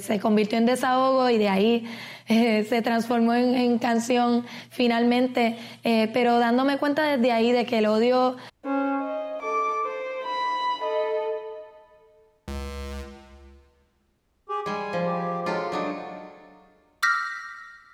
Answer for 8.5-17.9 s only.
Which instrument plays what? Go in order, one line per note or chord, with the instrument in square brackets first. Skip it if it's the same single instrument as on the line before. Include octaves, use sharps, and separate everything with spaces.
[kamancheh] C#4 C5
D#5
A4 D6
C5
B5
A4 D#5
[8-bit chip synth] C#2
[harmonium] G4 G#4
[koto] G3 G#3 [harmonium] G#5
[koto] F3
[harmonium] G4
[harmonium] F#3 G#3 [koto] F4 G4 A4
[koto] F#3 D4 F#4 [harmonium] D#4
[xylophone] D6 E6 F6 G6 A#6 B6